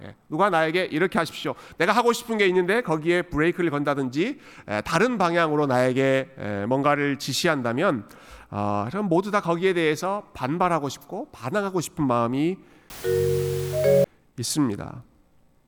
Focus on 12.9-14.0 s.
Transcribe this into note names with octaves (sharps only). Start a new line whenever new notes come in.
F#2 C#3 F#3 F#4 A#4
D#5
C#3 F#3 G#4 C#5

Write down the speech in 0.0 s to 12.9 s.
예, 누가 나에게 이렇게 하십시오. 내가 하고 싶은 게 있는데 거기에 브레이크를 건다든지 예, 다른 방향으로 나에게 예, 뭔가를 지시한다면 어, 그럼 모두 다 거기에 대해서 반발하고 싶고 반항하고 싶은 마음이